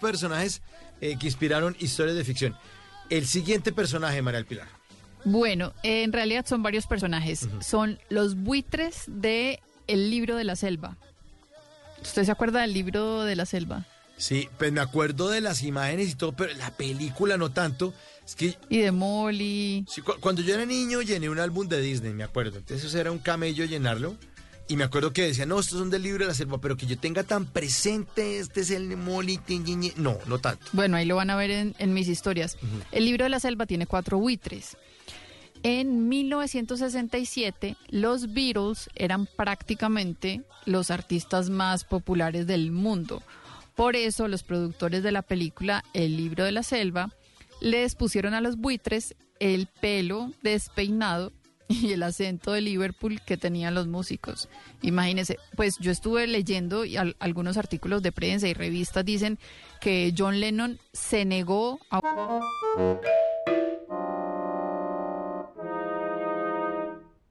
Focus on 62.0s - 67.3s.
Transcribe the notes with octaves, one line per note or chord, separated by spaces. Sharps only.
D#4
G#3
A#3
D6
A4
F#2
A#4 D5 E5
E4 F4 B4 D5 E5
F#3 G3 C4 D4 F4 D#5
E3 F3 G#3 D#4